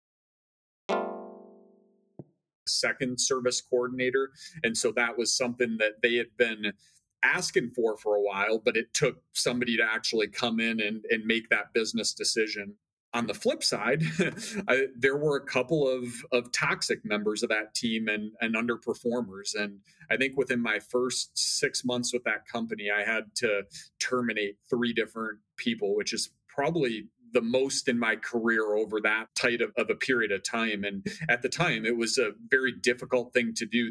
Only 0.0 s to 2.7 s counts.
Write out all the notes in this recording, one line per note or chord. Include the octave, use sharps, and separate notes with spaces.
G3 A3 B3 F4